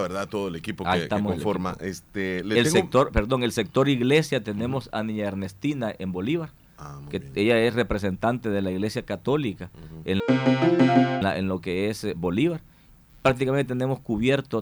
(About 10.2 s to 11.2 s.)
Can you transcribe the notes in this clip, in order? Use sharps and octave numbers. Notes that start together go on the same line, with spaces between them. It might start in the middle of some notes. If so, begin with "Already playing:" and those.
Already playing: A#4
C3
C3
F3 E4
C3
F4
C3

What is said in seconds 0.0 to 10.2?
¿verdad? Todo el equipo que, conforma. El, este, el sector, perdón, el sector iglesia tenemos a Niña Ernestina en Bolívar, ah, que ella es representante de la Iglesia Católica en,